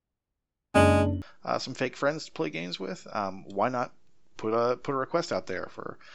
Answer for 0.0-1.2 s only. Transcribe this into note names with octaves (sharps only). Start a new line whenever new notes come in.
F#1 G#3 D4 F#7